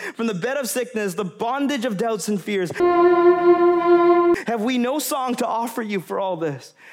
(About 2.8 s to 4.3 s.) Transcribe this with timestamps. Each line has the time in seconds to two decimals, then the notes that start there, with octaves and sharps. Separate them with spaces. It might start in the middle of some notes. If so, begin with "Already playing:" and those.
Already playing: F4
3.39 F4
3.77 F4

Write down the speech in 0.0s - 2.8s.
from the bed of sickness, the bondage of doubts and fears.